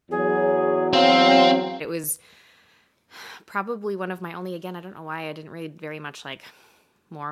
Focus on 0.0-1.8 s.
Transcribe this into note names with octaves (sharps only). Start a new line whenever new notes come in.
E2 F#3 G#4
C4 F5